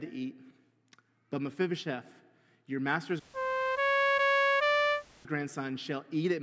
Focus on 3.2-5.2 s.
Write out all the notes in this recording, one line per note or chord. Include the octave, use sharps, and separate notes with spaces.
C5
C#5
C#5
D5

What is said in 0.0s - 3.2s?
to eat. But Mephibosheth, your master's